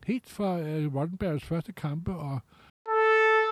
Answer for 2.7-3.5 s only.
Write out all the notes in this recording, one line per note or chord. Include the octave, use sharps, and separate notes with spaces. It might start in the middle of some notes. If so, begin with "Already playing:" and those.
A4